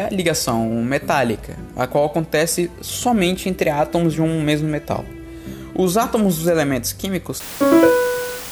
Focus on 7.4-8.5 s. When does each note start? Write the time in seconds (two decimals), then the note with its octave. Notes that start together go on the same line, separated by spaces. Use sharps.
7.61 C#4
7.72 E4
7.83 B4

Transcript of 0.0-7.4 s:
a ligação metálica, a qual acontece somente entre átomos de um mesmo metal. Os átomos dos elementos químicos